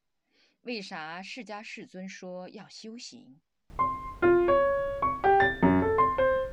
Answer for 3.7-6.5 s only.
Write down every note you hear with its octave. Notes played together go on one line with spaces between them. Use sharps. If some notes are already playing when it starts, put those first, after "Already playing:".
C6
F4
C#5
C#6
G4
A6
F#2
A4
C6
C5